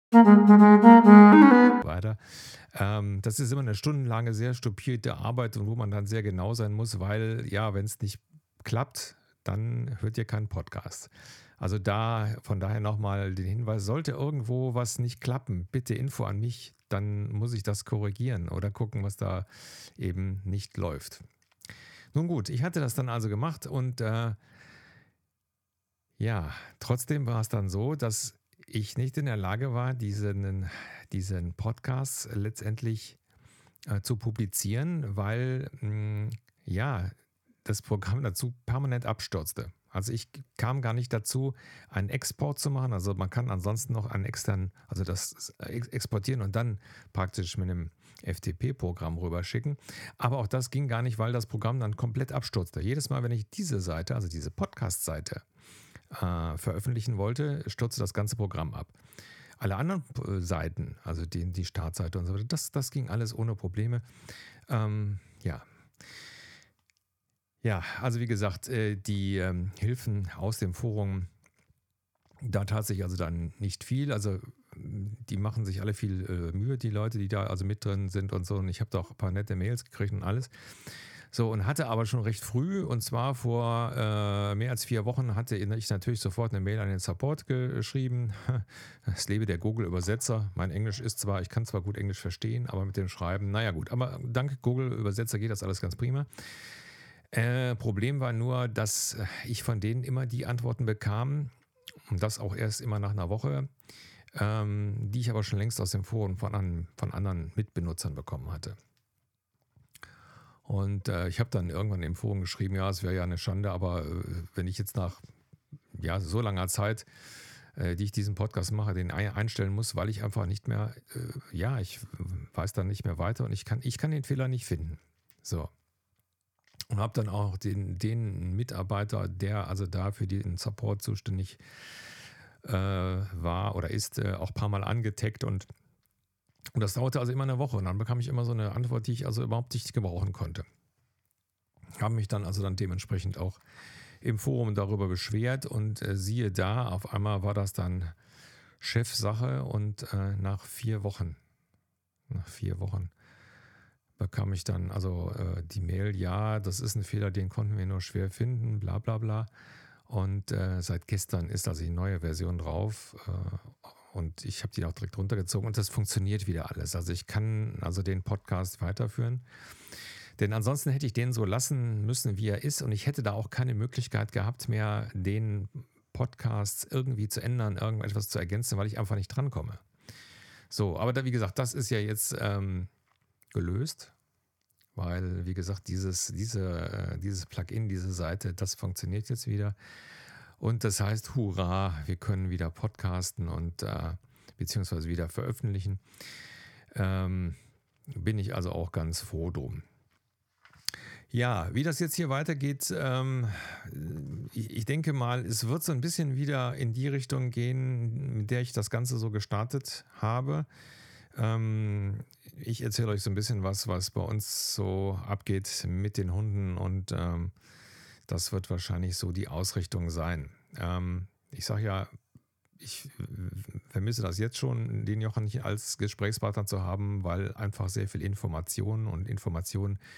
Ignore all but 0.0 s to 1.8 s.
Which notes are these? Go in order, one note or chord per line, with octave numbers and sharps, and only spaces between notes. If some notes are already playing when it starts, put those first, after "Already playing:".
A#3
G#3
G#3
G#3
A#3
G#3
D#4
C#4
B3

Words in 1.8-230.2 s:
weiter. Ähm, das ist immer eine stundenlange, sehr stupierte Arbeit und wo man dann sehr genau sein muss, weil ja, wenn es nicht klappt, dann hört ihr keinen Podcast. Also da von daher nochmal den Hinweis, sollte irgendwo was nicht klappen, bitte Info an mich, dann muss ich das korrigieren oder gucken, was da eben nicht läuft. Nun gut, ich hatte das dann also gemacht und äh, ja, trotzdem war es dann so, dass ich nicht in der Lage war, diesen, diesen Podcast letztendlich äh, zu publizieren, weil mh, hm, ja, das Programm dazu permanent abstürzte. Also ich kam gar nicht dazu, einen Export zu machen. Also man kann ansonsten noch einen externen, also das exportieren und dann praktisch mit einem FTP-Programm rüberschicken. Aber auch das ging gar nicht, weil das Programm dann komplett abstürzte. Jedes Mal, wenn ich diese Seite, also diese Podcast-Seite, äh, veröffentlichen wollte, stürzte das ganze Programm ab. Alle anderen äh, Seiten, also die, die Startseite und so weiter, das, das ging alles ohne Probleme. Ähm, ja. Ja, also wie gesagt, äh, die ähm, Hilfen aus dem Forum, da tat sich also dann nicht viel. Also die machen sich alle viel äh, Mühe, die Leute, die da also mit drin sind und so. Und ich habe da auch ein paar nette Mails gekriegt und alles. So, und hatte aber schon recht früh, und zwar vor äh, mehr als vier Wochen, hatte ich natürlich sofort eine Mail an den Support geschrieben. Es lebe der Google-Übersetzer. Mein Englisch ist zwar, ich kann zwar gut Englisch verstehen, aber mit dem Schreiben, naja gut, aber dank Google-Übersetzer geht das alles ganz prima. Äh, Problem war nur, dass ich von denen immer die Antworten bekam, und das auch erst immer nach einer Woche, ähm, die ich aber schon längst aus dem Forum von, an, von anderen Mitbenutzern bekommen hatte. Und äh, ich habe dann irgendwann im Forum geschrieben, ja, es wäre ja eine Schande, aber äh, wenn ich jetzt nach ja, so langer Zeit, äh, die ich diesen Podcast mache, den einstellen muss, weil ich einfach nicht mehr, äh, ja, ich weiß dann nicht mehr weiter und ich kann, ich kann den Fehler nicht finden. So. Und habe dann auch den, den Mitarbeiter, der also da für den Support zuständig äh, war oder ist, äh, auch ein paar Mal angetaggt und und das dauerte also immer eine Woche. Und dann bekam ich immer so eine Antwort, die ich also überhaupt nicht gebrauchen konnte. Habe mich dann also dann dementsprechend auch im Forum darüber beschwert und äh, siehe da, auf einmal war das dann Chefsache und äh, nach vier Wochen, nach vier Wochen bekam ich dann also äh, die Mail, ja, das ist ein Fehler, den konnten wir nur schwer finden, bla bla bla. Und äh, seit gestern ist also die neue Version drauf äh, und ich habe die auch direkt runtergezogen und das funktioniert wieder alles. Also ich kann also den Podcast weiterführen. Denn ansonsten hätte ich den so lassen müssen, wie er ist und ich hätte da auch keine Möglichkeit gehabt mehr, den Podcast irgendwie zu ändern, irgendetwas zu ergänzen, weil ich einfach nicht drankomme. So, aber da, wie gesagt, das ist ja jetzt ähm, gelöst, weil, wie gesagt, dieses, diese, äh, dieses Plugin, diese Seite, das funktioniert jetzt wieder. Und das heißt, hurra, wir können wieder podcasten und äh, beziehungsweise wieder veröffentlichen. Ähm, bin ich also auch ganz froh drum. Ja, wie das jetzt hier weitergeht, ähm, ich, ich, denke mal, es wird so ein bisschen wieder in die Richtung gehen, mit der ich das Ganze so gestartet habe. Ähm, ich erzähle euch so ein bisschen was, was bei uns so abgeht mit den Hunden und ähm, das wird wahrscheinlich so die Ausrichtung sein. Ähm, ich sage ja, ich vermisse das jetzt schon, den Jochen als Gesprächspartner zu haben, weil einfach sehr viel Information und Information,